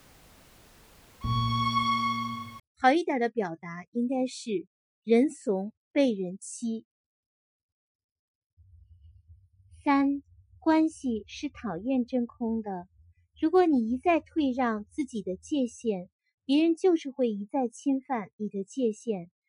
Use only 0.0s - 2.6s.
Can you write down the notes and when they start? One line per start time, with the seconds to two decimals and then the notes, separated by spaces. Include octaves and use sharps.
1.24 A#2 C#6